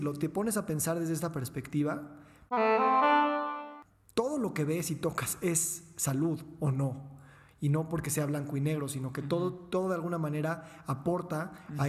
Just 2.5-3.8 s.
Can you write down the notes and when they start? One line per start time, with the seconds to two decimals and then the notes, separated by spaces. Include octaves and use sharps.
2.52 B3
2.57 A3
2.78 C4
3.01 D4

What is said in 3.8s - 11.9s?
todo lo que ves y tocas es salud o no. Y no porque sea blanco y negro, sino que todo, todo de alguna manera aporta a